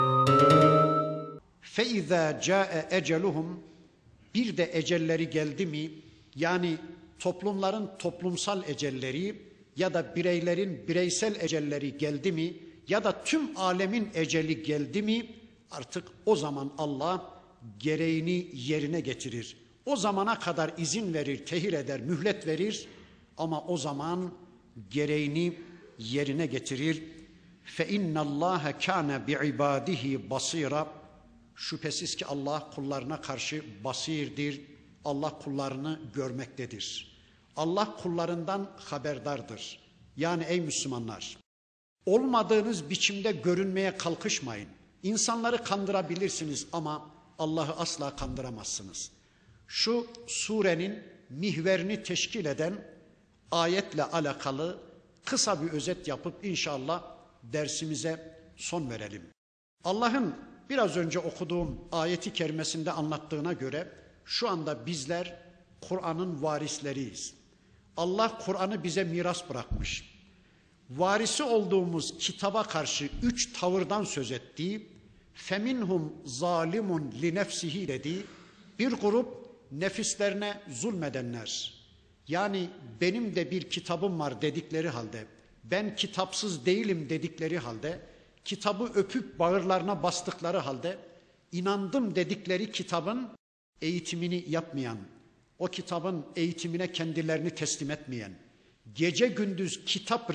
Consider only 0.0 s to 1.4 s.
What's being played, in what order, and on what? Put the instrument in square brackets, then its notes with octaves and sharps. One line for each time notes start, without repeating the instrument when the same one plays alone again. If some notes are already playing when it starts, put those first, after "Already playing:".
Already playing: [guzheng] C3 [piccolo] D#6
[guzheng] C#3 [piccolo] E6
[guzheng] D3
D#3
D#3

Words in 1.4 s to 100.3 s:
feiza ca'e eceluhum bir de ecelleri geldi mi yani toplumların toplumsal ecelleri ya da bireylerin bireysel ecelleri geldi mi ya da tüm alemin eceli geldi mi artık o zaman Allah gereğini yerine getirir. O zamana kadar izin verir, tehir eder, mühlet verir ama o zaman gereğini yerine getirir. Fe inna Allah kana bi ibadihi basira. Şüphesiz ki Allah kullarına karşı basirdir. Allah kullarını görmektedir. Allah kullarından haberdardır. Yani ey Müslümanlar, olmadığınız biçimde görünmeye kalkışmayın. İnsanları kandırabilirsiniz ama Allah'ı asla kandıramazsınız. Şu surenin mihverini teşkil eden ayetle alakalı kısa bir özet yapıp inşallah dersimize son verelim. Allah'ın biraz önce okuduğum ayeti kerimesinde anlattığına göre şu anda bizler Kur'an'ın varisleriyiz. Allah Kur'an'ı bize miras bırakmış. Varisi olduğumuz kitaba karşı üç tavırdan söz ettiği feminhum zalimun li nefsihi dedi. Bir grup nefislerine zulmedenler. Yani benim de bir kitabım var dedikleri halde, ben kitapsız değilim dedikleri halde, kitabı öpüp bağırlarına bastıkları halde, inandım dedikleri kitabın eğitimini yapmayan, o kitabın eğitimine kendilerini teslim etmeyen, gece gündüz kitap